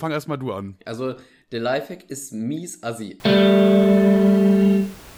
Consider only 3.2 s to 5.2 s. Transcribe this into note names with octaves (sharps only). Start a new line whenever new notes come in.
G3 A3